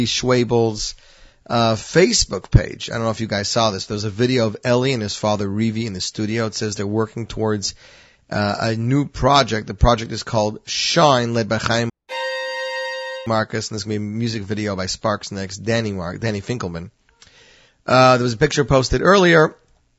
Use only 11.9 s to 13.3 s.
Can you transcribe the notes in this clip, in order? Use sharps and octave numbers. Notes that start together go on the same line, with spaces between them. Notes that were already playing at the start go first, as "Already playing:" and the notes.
C5 A#5